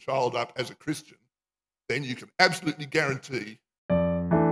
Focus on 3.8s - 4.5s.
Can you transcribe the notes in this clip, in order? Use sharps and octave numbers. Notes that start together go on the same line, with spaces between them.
F2 D5
E3 A3 D4